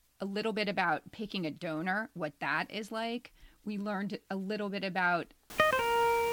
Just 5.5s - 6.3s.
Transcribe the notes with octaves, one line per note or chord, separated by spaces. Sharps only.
D#5
C5
A#4